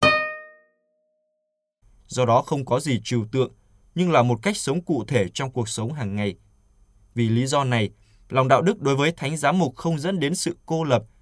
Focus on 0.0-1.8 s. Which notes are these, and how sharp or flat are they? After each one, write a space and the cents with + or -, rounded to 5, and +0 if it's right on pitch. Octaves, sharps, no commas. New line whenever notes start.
D#5 -15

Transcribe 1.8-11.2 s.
do đó không có gì trừu tượng, nhưng là một cách sống cụ thể trong cuộc sống hàng ngày. Vì lý do này, lòng đạo đức đối với thánh giám mục không dẫn đến sự cô lập